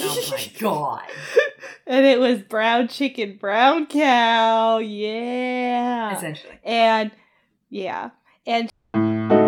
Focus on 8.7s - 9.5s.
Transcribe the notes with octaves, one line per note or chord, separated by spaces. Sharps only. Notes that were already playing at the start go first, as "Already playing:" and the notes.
A2
A3 D#4 F#4 A4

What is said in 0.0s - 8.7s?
Oh my god. and it was brown chicken, brown cow. Yeah. Essentially. And yeah. And